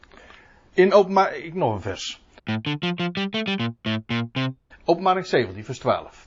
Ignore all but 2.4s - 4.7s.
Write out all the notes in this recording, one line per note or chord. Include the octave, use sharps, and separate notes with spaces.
A2
D3
F3
F3
G3
A3
G3
A#2
A2
A#2
C3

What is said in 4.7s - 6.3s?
Openbaring 17, vers 12.